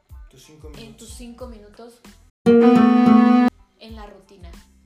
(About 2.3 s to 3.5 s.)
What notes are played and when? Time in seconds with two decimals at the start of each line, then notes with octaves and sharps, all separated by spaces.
2.46 A#3
2.61 B3
2.75 A3
3.06 A3